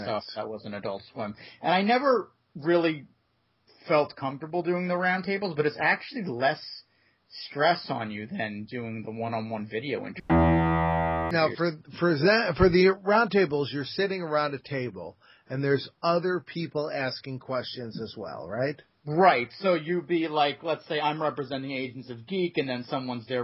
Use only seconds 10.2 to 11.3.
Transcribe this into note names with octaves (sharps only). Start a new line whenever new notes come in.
E2